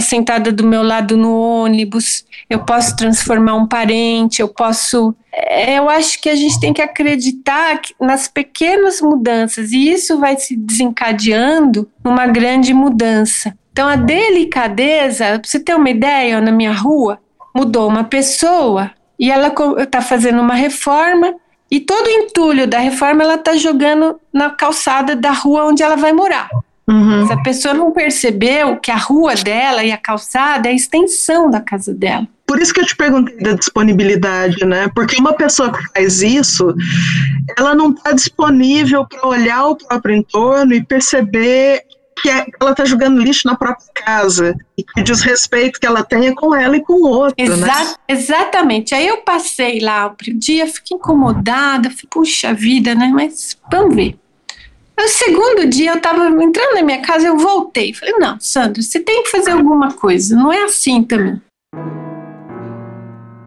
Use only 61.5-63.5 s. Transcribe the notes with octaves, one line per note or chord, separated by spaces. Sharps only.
D#3 G#3 B3 E4
A#2 F#3